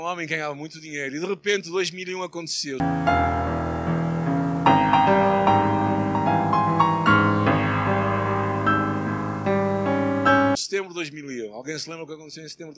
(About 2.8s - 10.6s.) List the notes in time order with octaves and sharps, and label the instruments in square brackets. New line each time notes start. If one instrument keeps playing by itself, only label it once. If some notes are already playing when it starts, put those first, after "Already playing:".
Already playing: [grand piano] E2 C#3 E3 G5
E1 F5 G#5
E2
E2
C#3
G#1 G5 A#5
G5 A#5
G3
G#2 G5 A#5
G3
A#5
E3 F5 G#5
G#5 C6
E3
A#5 C#6
G#2 C#6 F6
G#1
G3
G3
G#2 E6 G6
G#2
G3
C#4
C#4 E6 G6